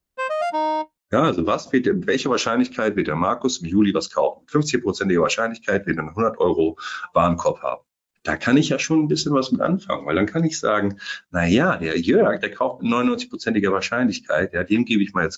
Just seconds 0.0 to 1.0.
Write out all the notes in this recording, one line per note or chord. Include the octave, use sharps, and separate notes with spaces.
C5
D#5
F5
D#4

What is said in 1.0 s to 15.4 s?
Ja, also was wird, mit welcher Wahrscheinlichkeit wird der Markus im Juli was kaufen? 50-prozentige Wahrscheinlichkeit wird er einen 100 Euro Warenkorb haben. Da kann ich ja schon ein bisschen was mit anfangen, weil dann kann ich sagen, na ja, der Jörg, der kauft mit 99-prozentiger Wahrscheinlichkeit, ja, dem gebe ich mal jetzt